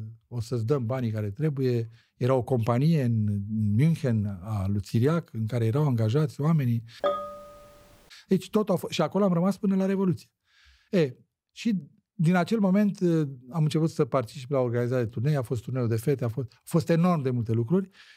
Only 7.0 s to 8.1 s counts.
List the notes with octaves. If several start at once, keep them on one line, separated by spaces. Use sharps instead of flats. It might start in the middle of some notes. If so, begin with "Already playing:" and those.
D5 D#6